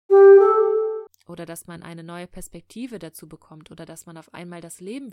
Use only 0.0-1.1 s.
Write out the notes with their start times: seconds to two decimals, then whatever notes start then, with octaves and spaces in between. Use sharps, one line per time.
0.10 G4
0.39 A4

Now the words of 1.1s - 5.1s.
oder dass man eine neue Perspektive dazu bekommt oder dass man auf einmal das Leben